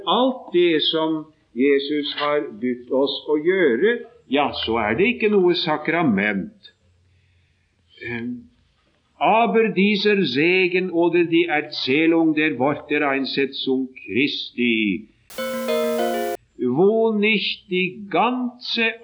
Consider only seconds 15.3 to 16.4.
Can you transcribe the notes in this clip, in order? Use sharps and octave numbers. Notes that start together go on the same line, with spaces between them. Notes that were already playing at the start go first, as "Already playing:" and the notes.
A#3 C5
A#3
A#3 A#4 D#5
A#3
F4 C5 F5
G#4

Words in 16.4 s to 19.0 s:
wo nicht die ganze